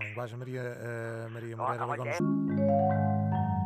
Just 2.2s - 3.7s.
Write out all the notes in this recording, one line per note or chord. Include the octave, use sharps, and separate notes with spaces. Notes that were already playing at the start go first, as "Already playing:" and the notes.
Already playing: D#3 G#3 C#4 F4
G#2 D#3 G#3
C#5
F5
F#5
G#2 D#3 G#3
F#2 D#3 F#3 F#5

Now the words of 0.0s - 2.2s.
linguagem. Maria, uh, Maria Moreira oh, Gomes